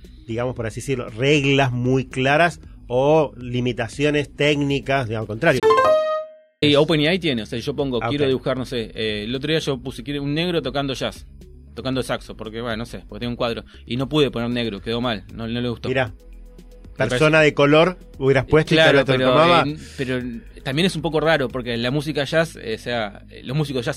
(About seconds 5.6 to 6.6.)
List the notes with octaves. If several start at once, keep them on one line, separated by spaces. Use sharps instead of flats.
A4
C6
C5
D#5